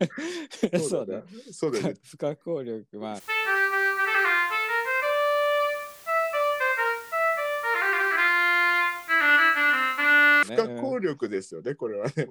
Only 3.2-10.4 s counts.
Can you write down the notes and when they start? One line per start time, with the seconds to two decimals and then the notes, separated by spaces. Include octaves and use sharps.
3.29 A4
3.47 G4
3.72 G4
3.98 G4
4.07 A4
4.15 G4
4.25 F4
4.51 A4
4.69 A#4
4.86 C5
5.03 D5
6.07 E5
6.34 D5
6.60 C5
6.78 A#4
7.12 E5
7.38 D5
7.64 A#4
7.75 F4
7.82 G4
7.93 F4
7.99 G4
8.12 E4
8.17 F4
9.09 E4
9.21 D4
9.37 E4
9.56 D4
9.72 C4
9.99 D4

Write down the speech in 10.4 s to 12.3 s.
不可抗力ですよね、これはね。